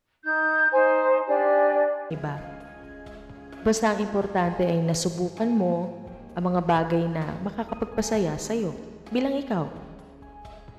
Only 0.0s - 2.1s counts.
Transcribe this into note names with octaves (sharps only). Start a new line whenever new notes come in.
D#4 G6
D#4 C5 G#5
D4 G4 D5 G#5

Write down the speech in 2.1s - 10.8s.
iba. Basta ang importante ay nasubukan mo ang mga bagay na makakapagpasaya sa'yo bilang ikaw.